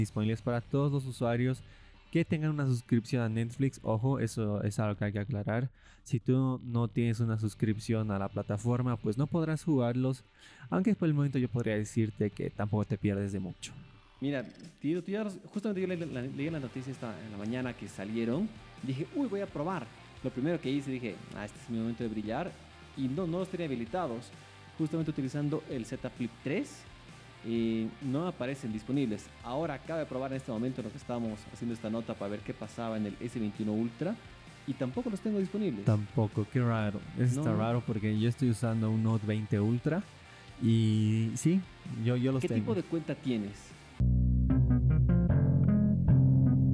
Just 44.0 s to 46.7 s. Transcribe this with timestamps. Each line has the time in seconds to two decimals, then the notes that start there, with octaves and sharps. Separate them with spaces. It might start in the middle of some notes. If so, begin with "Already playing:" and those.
Already playing: B1 B2
44.50 C2 B2 C4
44.70 B3
44.90 D#3
45.09 F3
45.29 F1 F2 D3
45.68 G#3
46.07 G1 F2 C3
46.46 B3